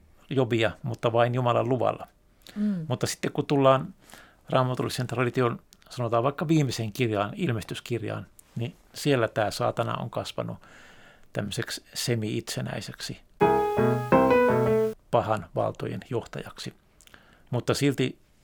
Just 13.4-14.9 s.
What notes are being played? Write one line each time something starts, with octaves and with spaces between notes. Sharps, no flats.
C2 G#4 G#5
B2 A3
C2 C4 C5
B3 B4
B2 A3 A4
A3 A4